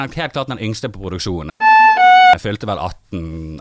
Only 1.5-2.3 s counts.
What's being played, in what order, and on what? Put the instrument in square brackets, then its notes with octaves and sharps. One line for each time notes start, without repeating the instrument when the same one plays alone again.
[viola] A5
F#5